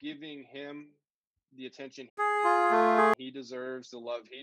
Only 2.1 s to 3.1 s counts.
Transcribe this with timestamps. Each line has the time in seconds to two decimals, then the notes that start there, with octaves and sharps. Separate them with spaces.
2.18 G#4
2.44 F4
2.71 A3
2.97 G#4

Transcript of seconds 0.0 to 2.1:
giving him the attention